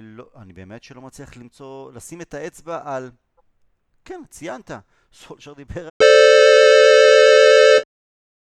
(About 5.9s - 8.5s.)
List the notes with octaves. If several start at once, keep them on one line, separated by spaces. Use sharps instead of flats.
A4 C5 D5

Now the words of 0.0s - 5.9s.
לא, אני באמת שלא מצליח למצוא, לשים את האצבע על... כן, ציינת, סולשר דיבר